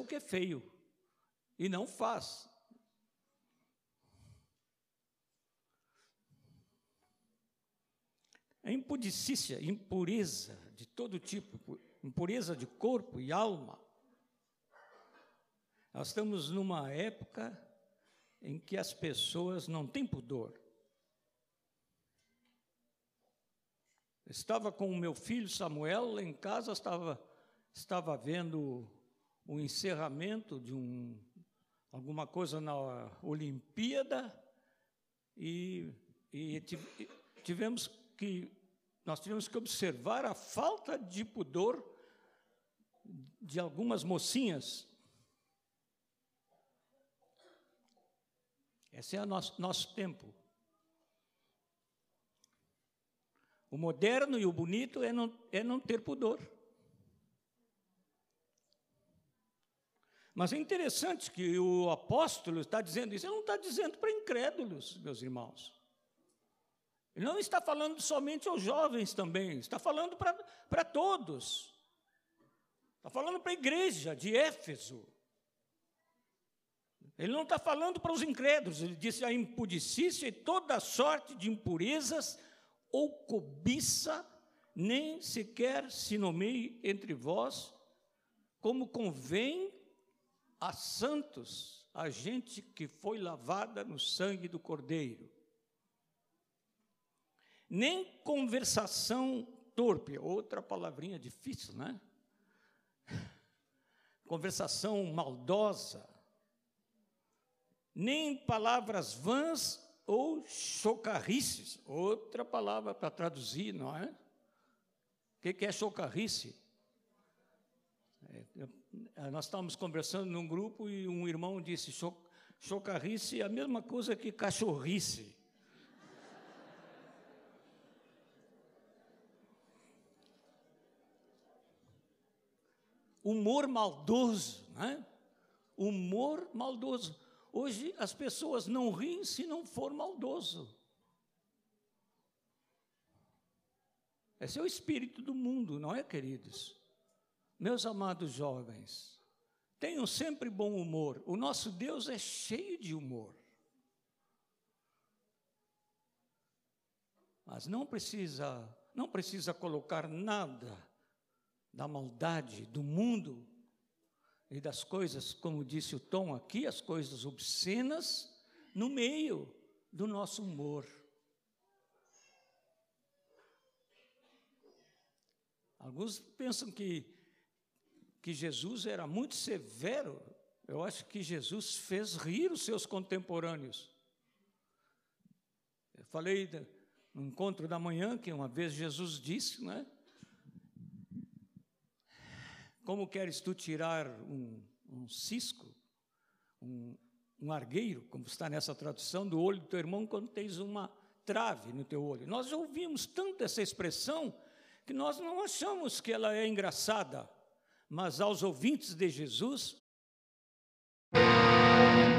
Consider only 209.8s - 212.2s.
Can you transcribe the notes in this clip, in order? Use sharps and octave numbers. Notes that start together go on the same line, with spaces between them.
E2 A#2 F3 B3 A#4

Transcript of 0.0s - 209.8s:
que é feio e não faz. A impudicícia, impureza de todo tipo, impureza de corpo e alma. Nós estamos numa época em que as pessoas não têm pudor. Estava com o meu filho Samuel lá em casa, estava, estava vendo o encerramento de um, alguma coisa na Olimpíada e, e tivemos que nós tivemos que observar a falta de pudor de algumas mocinhas. Esse é o nosso, nosso tempo. O moderno e o bonito é não, é não ter pudor. Mas é interessante que o apóstolo está dizendo isso, ele não está dizendo para incrédulos, meus irmãos. Ele não está falando somente aos jovens também, está falando para todos. Está falando para a igreja de Éfeso. Ele não está falando para os incrédulos, ele disse a impudicícia e toda sorte de impurezas ou cobiça, nem sequer se nomeie entre vós, como convém a santos, a gente que foi lavada no sangue do Cordeiro. Nem conversação torpe, outra palavrinha difícil, né? Conversação maldosa, nem palavras vãs ou chocarrices, outra palavra para traduzir, não é? O que é chocarrice? É, é, nós estávamos conversando num grupo e um irmão disse: chocarrice é a mesma coisa que cachorrice. Humor maldoso, né? Humor maldoso. Hoje as pessoas não riem se não for maldoso. Esse é o espírito do mundo, não é, queridos? Meus amados jovens, tenham sempre bom humor. O nosso Deus é cheio de humor. Mas não precisa, não precisa colocar nada da maldade do mundo e das coisas, como disse o Tom aqui, as coisas obscenas no meio do nosso humor. Alguns pensam que que Jesus era muito severo, eu acho que Jesus fez rir os seus contemporâneos. Eu falei no encontro da manhã que uma vez Jesus disse, né? Como queres tu tirar um, um cisco, um, um argueiro, como está nessa tradução, do olho do teu irmão quando tens uma trave no teu olho? Nós ouvimos tanto essa expressão que nós não achamos que ela é engraçada mas aos ouvintes de Jesus